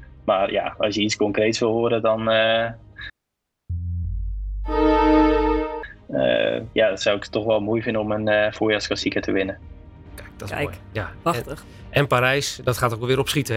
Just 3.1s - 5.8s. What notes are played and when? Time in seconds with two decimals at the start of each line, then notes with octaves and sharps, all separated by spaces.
3.70 F2
4.04 G1
4.69 D#4 A4 A#4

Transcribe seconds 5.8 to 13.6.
ja, zou ik het toch wel mooi vinden om een voorjaarsklassieker te winnen. Kijk, dat is Kijk, mooi. Ja. En, Prachtig. en Parijs, dat gaat ook wel weer opschieten.